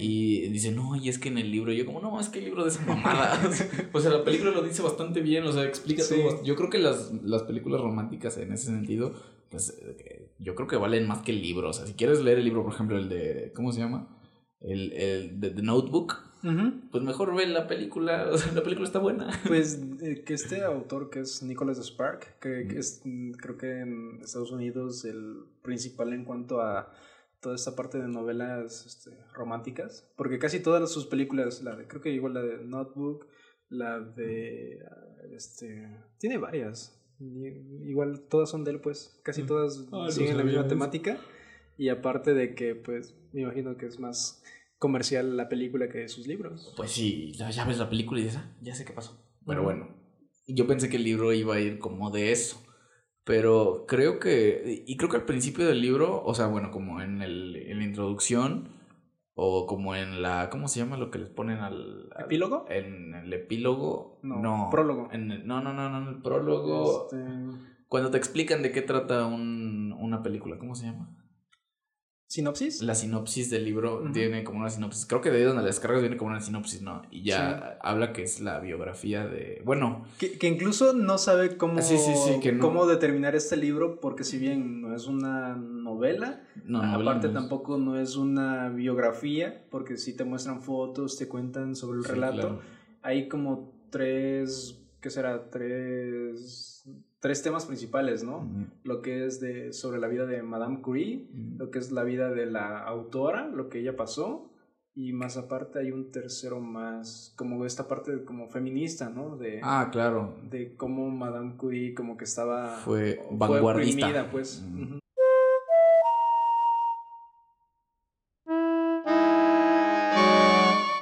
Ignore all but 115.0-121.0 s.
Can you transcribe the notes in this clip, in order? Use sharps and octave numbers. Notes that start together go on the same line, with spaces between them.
C5
E5
A#5
E4
D#4 E4 G#5
F#3 G#3 D5 C#6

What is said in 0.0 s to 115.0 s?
Y dice, no, y es que en el libro, yo como, no, es que el libro de esa mamada. o sea, la película lo dice bastante bien, o sea, explica todo. Yo creo que las, las películas románticas en ese sentido, pues eh, yo creo que valen más que el libro. O sea, si quieres leer el libro, por ejemplo, el de, ¿cómo se llama? El, el de The Notebook pues mejor ve la película, o sea, la película está buena. Pues eh, que este autor que es Nicholas Spark, que, es creo que en Estados Unidos el principal en cuanto a toda esta parte de novelas este, románticas, porque casi todas sus películas, la de, creo que igual la de Notebook, la de, este, tiene varias, igual todas son de él, pues, casi todas ah, siguen la misma temática, y aparte de que, pues, me imagino que es más comercial la película que sus libros. Pues sí, ya ves la película y dices, ah, ya sé qué pasó. Pero bueno, yo pensé que el libro iba a ir como de eso. Pero creo que, y creo que al principio del libro, o sea, bueno, como en, el, en la introducción, o como en la, ¿cómo se llama lo que les ponen al... ¿Epílogo? En el epílogo. No. Prólogo. En no, no, no, no, en el prólogo. Este... Cuando te explican de qué trata un, una película, ¿cómo se llama? ¿Sinopsis? La sinopsis del libro tiene como una sinopsis. Creo que de ahí donde la descargas viene como una sinopsis, ¿no? Y ya habla que es la biografía de. Bueno. Que, que incluso no sabe cómo, sí, sí, cómo determinar este libro, porque si bien no es una novela, no, aparte tampoco no es una biografía, porque si te muestran fotos, te cuentan sobre el relato. Hay como tres. ¿Qué será? Tres tres temas principales, ¿no? Lo que es de, sobre la vida de Madame Curie, lo que es la vida de la autora, lo que ella pasó, y más aparte hay un tercero más, como esta parte como feminista, ¿no? De, ah, claro. De cómo Madame Curie como que estaba... Fue vanguardista. pues.